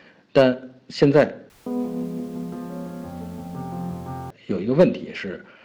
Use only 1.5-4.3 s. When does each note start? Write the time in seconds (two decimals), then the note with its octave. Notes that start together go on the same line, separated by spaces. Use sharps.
1.66 G#3 B3
1.84 F3
2.01 F3
2.18 F3
2.35 F3
2.52 F3
2.69 C#4
2.86 C#4
3.04 F2
3.20 A3
3.38 F2
3.55 C3
3.72 F3
3.89 F2
4.06 C3